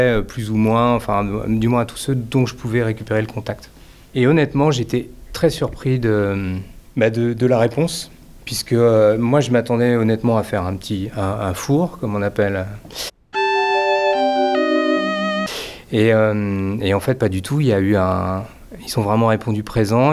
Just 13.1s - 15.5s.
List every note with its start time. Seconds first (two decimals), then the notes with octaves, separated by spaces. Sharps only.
13.34 G4 A5
13.55 F#5
13.74 D5
13.95 D5
14.15 C4 G5
14.36 F#4
14.55 D#4 D#5
14.75 C4
14.96 G3
15.16 G3